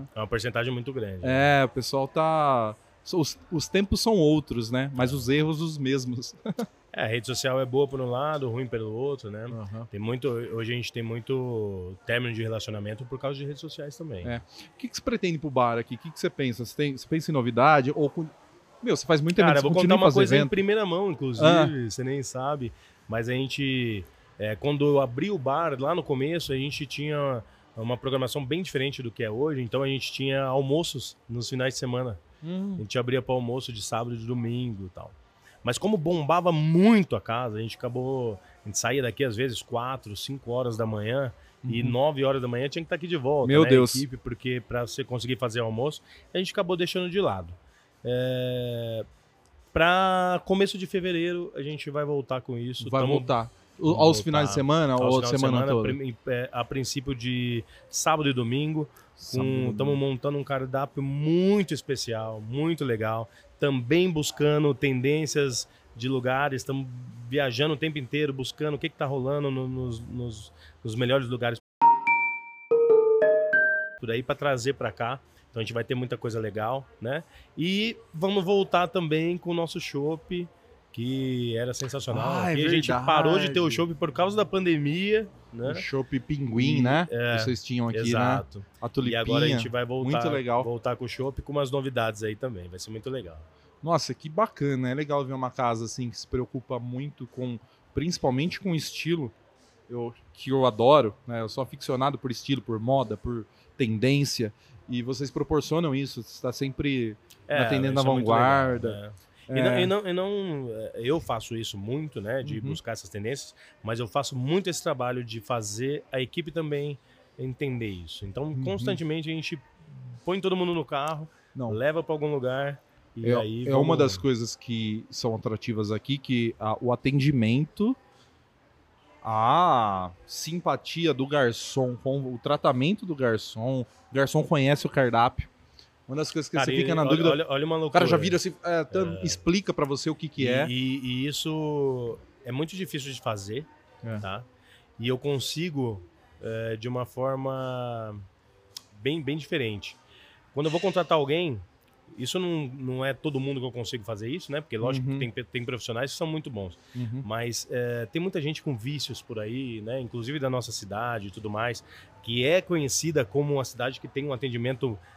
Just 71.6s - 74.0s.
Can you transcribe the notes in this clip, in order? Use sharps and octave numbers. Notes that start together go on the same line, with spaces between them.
A#5
D7
A#4
A4
D#5
G6